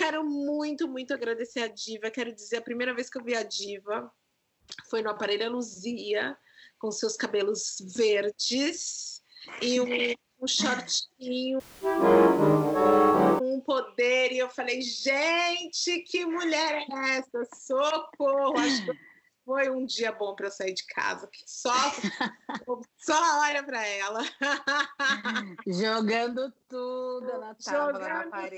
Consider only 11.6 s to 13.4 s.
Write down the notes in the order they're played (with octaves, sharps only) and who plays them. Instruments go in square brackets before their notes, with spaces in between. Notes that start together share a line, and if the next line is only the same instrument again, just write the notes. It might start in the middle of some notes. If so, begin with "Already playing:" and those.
[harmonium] E4 G4
F#3 G#3 A#3 C#4 E4 F4
D#3 G3 G#3 D4
D3 D#3
G#2 G3 F#4 A4 C#5
D3 F#3 G#3 B3 E4 G4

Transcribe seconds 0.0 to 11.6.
quero muito, muito agradecer a Diva. Quero dizer, a primeira vez que eu vi a Diva foi no Aparelho Luzia, com seus cabelos verdes e um um shortinho,